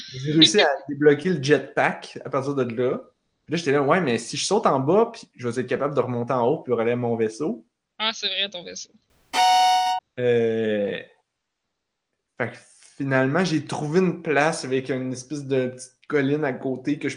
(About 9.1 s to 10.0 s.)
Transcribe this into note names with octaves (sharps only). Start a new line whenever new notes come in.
F#5 A#5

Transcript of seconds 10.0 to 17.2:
Euh... Fait que finalement, j'ai trouvé une place avec une espèce de petite colline à côté que je